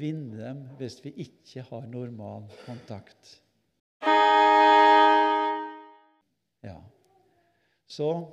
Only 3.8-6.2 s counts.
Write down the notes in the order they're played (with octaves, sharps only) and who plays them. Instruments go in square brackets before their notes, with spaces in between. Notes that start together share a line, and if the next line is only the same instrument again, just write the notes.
[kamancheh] D#4 G#4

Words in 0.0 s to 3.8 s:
vinne dem hvis vi ikke har normal kontakt?